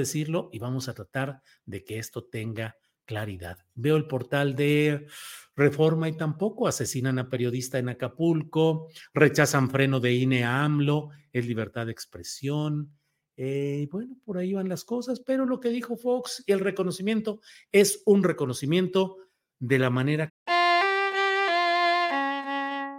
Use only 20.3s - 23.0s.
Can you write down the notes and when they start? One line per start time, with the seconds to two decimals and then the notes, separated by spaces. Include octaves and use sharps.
20.48 F4
20.81 G4
21.15 G4
21.48 F4
22.13 C#4
22.46 C#4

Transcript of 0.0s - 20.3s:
decirlo y vamos a tratar de que esto tenga claridad. Veo el portal de Reforma y tampoco asesinan a periodista en Acapulco, rechazan freno de INE a AMLO, es libertad de expresión. Eh, bueno, por ahí van las cosas, pero lo que dijo Fox y el reconocimiento es un reconocimiento de la manera